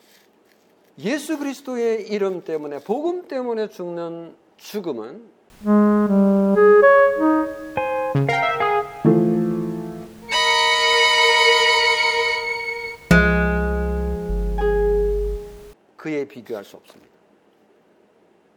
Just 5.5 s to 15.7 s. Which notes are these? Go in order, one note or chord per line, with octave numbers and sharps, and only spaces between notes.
G#3
G3
G#4
C#5
D#4
C5 G#5
C#3
A#4 F5 G5
E5
G#4 F5 D#6
E3 F3 A3
A#4 D#5 B5 C#7
C2 F3 G#3
G1
G#4 G#5